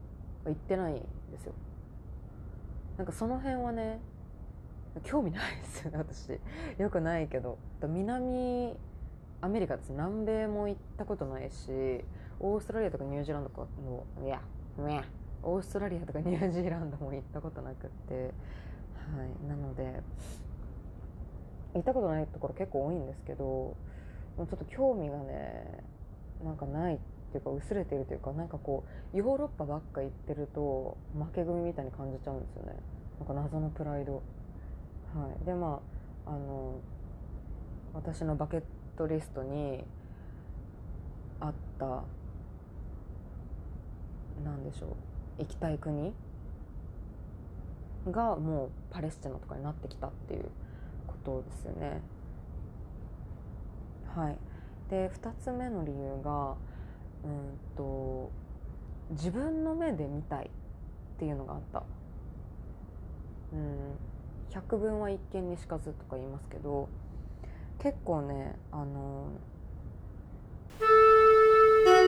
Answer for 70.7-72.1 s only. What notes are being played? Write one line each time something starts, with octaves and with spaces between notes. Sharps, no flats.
A4
F#4